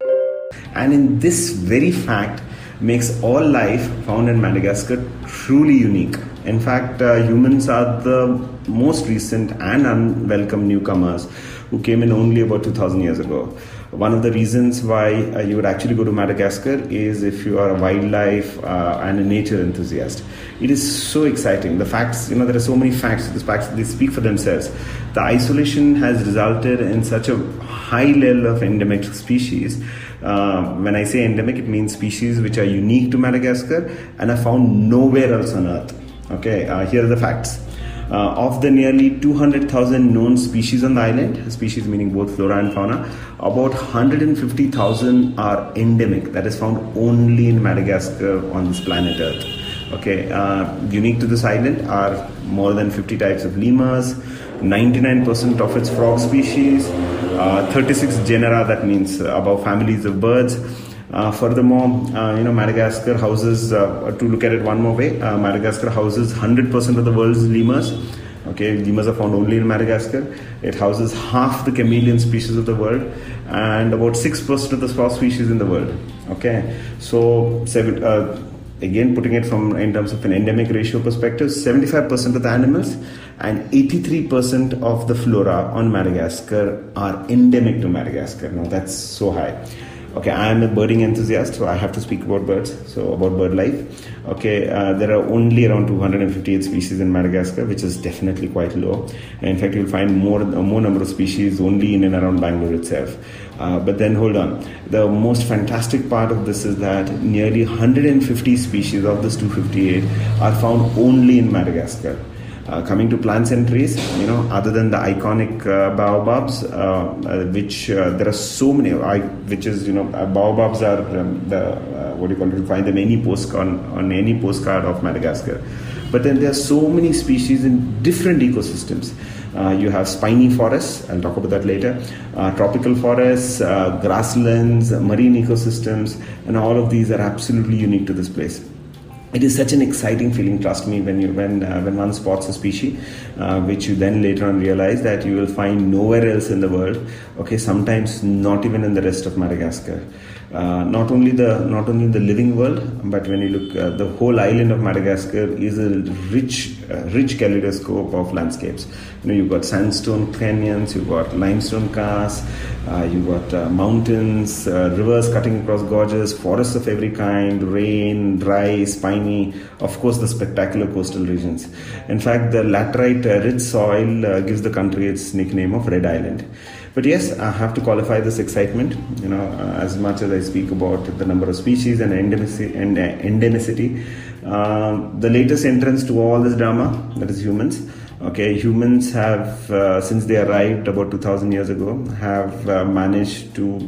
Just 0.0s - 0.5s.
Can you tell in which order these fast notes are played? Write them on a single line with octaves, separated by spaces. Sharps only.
C5 G4 D5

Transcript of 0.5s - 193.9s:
And in this very fact, makes all life found in Madagascar truly unique. In fact, uh, humans are the most recent and unwelcome newcomers who came in only about 2000 years ago. One of the reasons why uh, you would actually go to Madagascar is if you are a wildlife uh, and a nature enthusiast. It is so exciting. The facts, you know, there are so many facts. The facts they speak for themselves. The isolation has resulted in such a high level of endemic species. Uh, when I say endemic, it means species which are unique to Madagascar and are found nowhere else on Earth. Okay, uh, here are the facts. Uh, of the nearly 200,000 known species on the island, species meaning both flora and fauna, about 150,000 are endemic, that is found only in Madagascar on this planet Earth. Okay, uh, unique to this island are more than 50 types of lemurs, 99% of its frog species, uh, 36 genera, that means above families of birds. Uh, furthermore, uh, you know, Madagascar houses, uh, to look at it one more way, Madagascar houses 100% of the world's lemurs. Okay, lemurs are found only in Madagascar. It houses half the chameleon species of the world and about 6% of the sloth species in the world. Okay, so seven, uh, again putting it from in terms of an endemic ratio perspective 75% of the animals and 83% of the flora on madagascar are endemic to madagascar now that's so high okay i am a birding enthusiast so i have to speak about birds so about bird life. Okay uh, there are only around 258 species in madagascar which is definitely quite low. In fact you'll find more more number of species only in and around bangalore itself. Uh, but then hold on. The most fantastic part of this is that nearly 150 species of this 258 are found only in madagascar uh, coming to plants and trees, you know, other than the iconic uh, baobabs, uh, uh which uh, there are so many, I, which is, you know, uh, baobabs are um, the, what do you call it, you find them any postcard, on any postcard of Madagascar. But then there are so many species in different ecosystems. you have spiny forests, I'll talk about that later, tropical forests, grasslands, marine ecosystems, and all of these are absolutely unique to this place it is such an exciting feeling trust me when you when uh, when one spots a species uh, which you then later on realize that you will find nowhere else in the world okay sometimes not even in the rest of madagascar uh, not only the not only the living world, but when you look, uh, the whole island of Madagascar is a rich, uh, rich kaleidoscope of landscapes. You know, you've got sandstone canyons, you've got limestone karst, uh, you've got uh, mountains, rivers cutting across gorges, forests of every kind, rain, dry, spiny. Of course, the spectacular coastal regions. In fact, the laterite rich soil gives the country its nickname of Red Island. But yes, I have to qualify this excitement. You know, uh, as much as I speak about the number of species and endemicity, and, uh, endemicity uh, the latest entrance to all this drama, that is humans. Okay, humans have, uh, since they arrived about 2,000 years ago, have uh, managed to